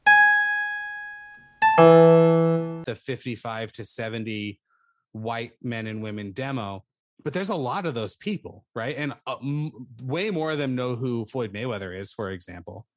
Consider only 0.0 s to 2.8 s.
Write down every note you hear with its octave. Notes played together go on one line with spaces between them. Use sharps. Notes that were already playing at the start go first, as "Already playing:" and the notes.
G#5
A5
E3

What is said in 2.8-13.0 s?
the 55 to 70 white men and women demo but there's a lot of those people right? And uh, m- way more of them know who floyd mayweather is for example.